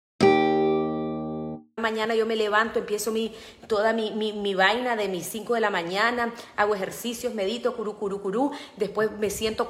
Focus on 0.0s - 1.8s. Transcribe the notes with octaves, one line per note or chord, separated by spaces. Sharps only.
D#2 G4